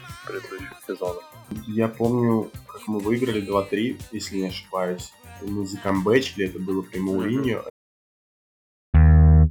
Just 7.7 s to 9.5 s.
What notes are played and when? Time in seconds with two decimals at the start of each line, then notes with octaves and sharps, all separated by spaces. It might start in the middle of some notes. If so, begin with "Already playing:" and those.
8.94 D#2